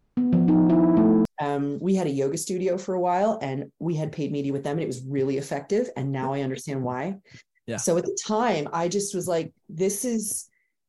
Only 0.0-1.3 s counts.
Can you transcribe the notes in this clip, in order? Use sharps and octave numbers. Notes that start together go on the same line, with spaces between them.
B3
F3
D#4
E4
A3